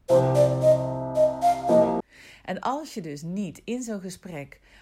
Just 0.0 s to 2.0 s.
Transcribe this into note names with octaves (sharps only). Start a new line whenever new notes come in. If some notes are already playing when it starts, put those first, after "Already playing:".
C2 C3 F3 C4 G4 C5
D5
D#5
D#5
F5
C2 C3 F3 A#3 D#5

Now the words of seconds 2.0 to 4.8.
En als je dus niet in zo'n gesprek